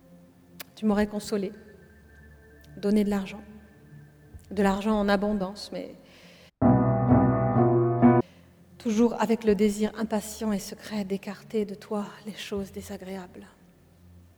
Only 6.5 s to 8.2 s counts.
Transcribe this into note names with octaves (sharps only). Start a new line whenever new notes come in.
C2 B2 B3
C2 B2 B3
B2 B3 F4
B2 B3 F4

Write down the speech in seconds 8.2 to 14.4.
toujours avec le désir impatient et secret d'écarter de toi les choses désagréables.